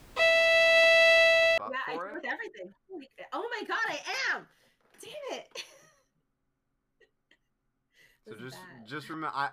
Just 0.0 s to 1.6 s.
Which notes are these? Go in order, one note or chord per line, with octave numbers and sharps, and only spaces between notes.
E5